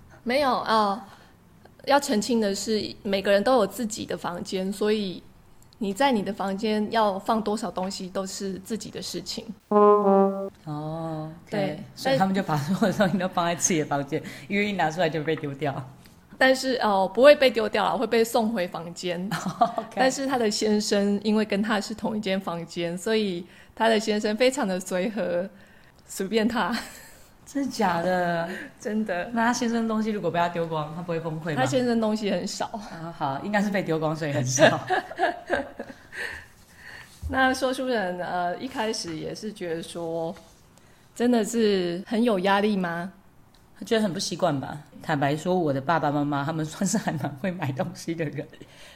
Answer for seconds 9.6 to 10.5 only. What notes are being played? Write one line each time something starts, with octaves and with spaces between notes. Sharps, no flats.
G#3
G3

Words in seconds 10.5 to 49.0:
哦，okay、对，所以他们就把所有的东西都放在自己的房间，因为一拿出来就被丢掉。但是哦、呃，不会被丢掉了，会被送回房间。但是他的先生因为跟他是同一间房间，所以。他的先生非常的随和，随便他，真的假的？真的。那他先生东西如果被他丢光，他不会崩溃吗？他先生东西很少。啊，好，应该是被丢光，所以很少。那说书人呃，一开始也是觉得说，真的是很有压力吗？他觉得很不习惯吧。坦白说，我的爸爸妈妈他们 算是还蛮会买东西的人，